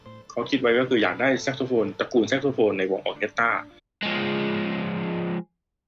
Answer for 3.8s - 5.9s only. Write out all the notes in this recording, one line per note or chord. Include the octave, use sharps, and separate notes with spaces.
F3 G#3